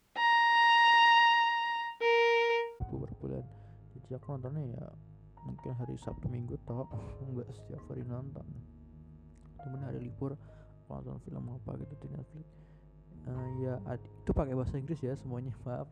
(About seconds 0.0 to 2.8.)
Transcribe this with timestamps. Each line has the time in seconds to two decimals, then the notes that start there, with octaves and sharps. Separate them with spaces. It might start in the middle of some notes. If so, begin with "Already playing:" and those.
0.17 A#5
2.02 A#4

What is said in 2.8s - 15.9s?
ribu per bulan. Jadi aku nontonnya ya mungkin hari Sabtu Minggu toh. Enggak setiap hari nonton. Temen hari libur nonton film apa gitu di Netflix. Uh, ya itu pakai bahasa Inggris ya semuanya maaf